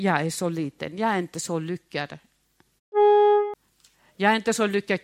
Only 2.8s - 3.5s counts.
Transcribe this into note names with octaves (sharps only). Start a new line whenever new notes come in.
G#4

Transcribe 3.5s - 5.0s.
jag är inte så lyckad